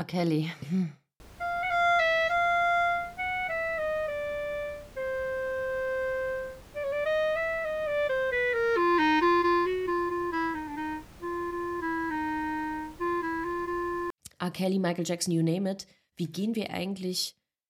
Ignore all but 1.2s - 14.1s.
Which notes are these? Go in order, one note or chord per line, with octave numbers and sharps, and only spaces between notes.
F5
F#5
F5
E5
F5
F#5
E5
D#5
D5
C5
D5
C#5
D5
D#5
E5
D#5
D5
C5
B4
A#4
F4
D#4
F4
F4
F#4
F4
F4
E4
D#4
D4
D#4
F4
F4
E4
D#4
F4
E4
F4
F4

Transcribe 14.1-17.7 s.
R. Kelly, Michael Jackson, you name it. Wie gehen wir eigentlich